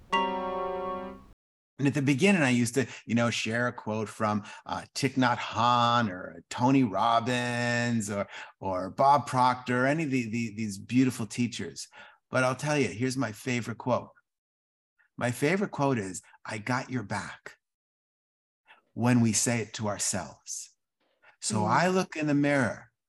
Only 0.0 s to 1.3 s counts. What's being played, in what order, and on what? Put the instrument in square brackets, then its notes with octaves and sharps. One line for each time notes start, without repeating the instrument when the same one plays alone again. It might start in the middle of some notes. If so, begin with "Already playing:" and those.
[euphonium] F#3 [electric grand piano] G3 C4 [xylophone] A#5 B6 F7 [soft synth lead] C#6